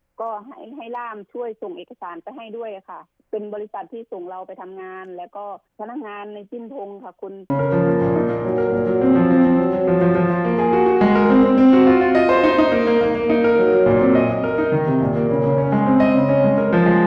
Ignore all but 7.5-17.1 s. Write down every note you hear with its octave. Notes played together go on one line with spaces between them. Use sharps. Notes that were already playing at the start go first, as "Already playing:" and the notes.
Already playing: C#3
A#4
F3
A#3
A#2
D#4
A#3
F#3
A#4
A#2
F#3
C4
F3
C4
C4
F#3
F#3
F3
F3
F3
F4
A#3
G#4
F#4
F#4
G#3
A#4
C4
C4
C4
F#4
F4
F4
D#5
C5
D#4
D#4
A#3
A#3
A#3
A#3
D#4
A#4
F#3
F#3
A#2
C4
D#5
D#5
A#4
D#4
D#3
C3
A#2
A#3
C#3
C#3
C#4
G#3
C4
D#5
C#3
C#4
G#3
A#4
F3
G#3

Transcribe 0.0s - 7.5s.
ก็ให้ให้ล่ามช่วยส่งเอกสารไปให้ด้วยค่ะเป็นบริษัทที่ส่งเราไปทำงาน แล้วก็พนักงานในจิ้นทงค่ะคุณ